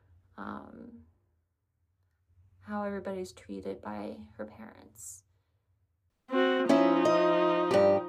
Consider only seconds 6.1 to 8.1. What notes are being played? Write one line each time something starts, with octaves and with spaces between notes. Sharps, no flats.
C4 F#4
F3 C#4 D#4 E4 E5
D#5
G2 G4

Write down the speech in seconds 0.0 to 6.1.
um, how everybody's treated by her parents.